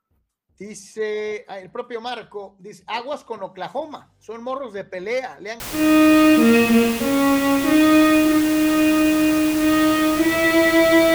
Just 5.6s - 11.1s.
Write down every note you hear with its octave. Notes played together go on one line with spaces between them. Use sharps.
D#4
A#3
A#3
C#4
D#4
D#4
D#4
E4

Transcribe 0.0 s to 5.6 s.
Dice ah, el propio Marco, dice, aguas con Oklahoma, son morros de pelea, le han